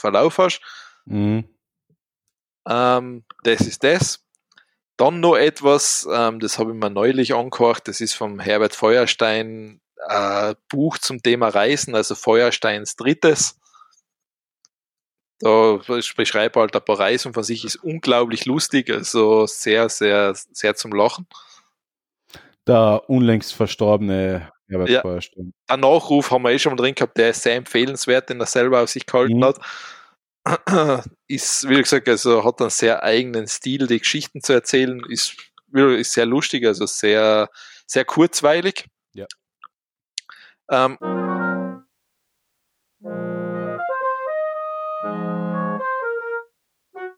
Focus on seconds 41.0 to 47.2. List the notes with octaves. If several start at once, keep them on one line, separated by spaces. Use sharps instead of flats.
A#2 F#3 C4 D#4
F4
G#4
F#4
A#4
A#2 F3 G#3
D#5
D#5
F5
C5
C5
D#5
D#5
G#2 F3 G#3
C#5
C5
A#4
A#4
F#4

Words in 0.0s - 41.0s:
Verlauf hast. Mhm. Ähm, das ist das. Dann noch etwas, ähm, das habe ich mir neulich angehört, das ist vom Herbert Feuerstein äh, Buch zum Thema Reisen, also Feuersteins drittes. Da beschreibe halt ein paar Reisen von sich, ist unglaublich lustig, also sehr, sehr, sehr zum Lachen. Der unlängst verstorbene Herbert ja, Feuerstein. Ein Nachruf haben wir eh schon drin gehabt, der ist sehr empfehlenswert, den er selber auf sich gehalten mhm. hat. Ist, wie gesagt, also hat einen sehr eigenen Stil, die Geschichten zu erzählen, ist, ist sehr lustig, also sehr, sehr kurzweilig. Ähm,